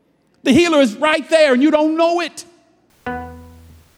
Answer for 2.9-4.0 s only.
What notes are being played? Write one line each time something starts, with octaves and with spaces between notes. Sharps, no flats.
E2 B3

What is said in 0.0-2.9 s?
The healer is right there and you don't know it.